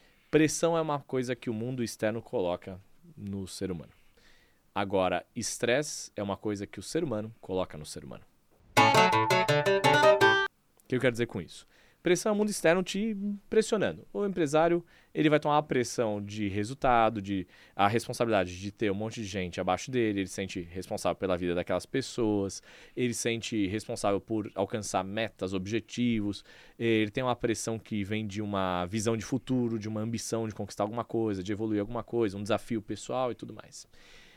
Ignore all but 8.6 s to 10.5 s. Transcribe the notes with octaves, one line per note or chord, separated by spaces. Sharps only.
A2 C#4
F#3 A3
A2
F#3 A3
D3
G3
D3 C#4
D4
G3 D#4
A2 G4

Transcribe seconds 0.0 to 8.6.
Pressão é uma coisa que o mundo externo coloca no ser humano. Agora, estresse é uma coisa que o ser humano coloca no ser humano.